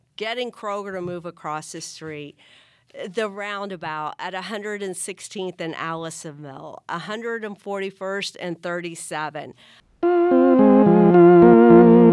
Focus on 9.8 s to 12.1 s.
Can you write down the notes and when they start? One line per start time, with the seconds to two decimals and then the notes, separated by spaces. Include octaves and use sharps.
10.03 F4
10.31 C4
10.59 G#3
10.86 F3
11.14 F4
11.42 A#3
11.70 F3